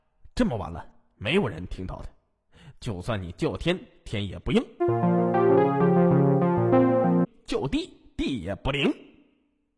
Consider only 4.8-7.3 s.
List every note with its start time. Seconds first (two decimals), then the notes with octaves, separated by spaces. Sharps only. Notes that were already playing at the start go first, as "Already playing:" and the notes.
Already playing: F4
4.88 A#2
5.03 F3
5.18 A#2
5.34 F3 G4
5.50 C#3
5.57 G#4
5.65 C#3
5.80 F3 G4
5.96 F3
6.11 C#3
6.26 F3
6.42 F3
6.57 A#2
6.72 A#2 C4
6.89 A#2
7.04 F3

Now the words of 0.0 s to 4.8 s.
这么晚了，没有人听到的。就算你叫天，天也不应；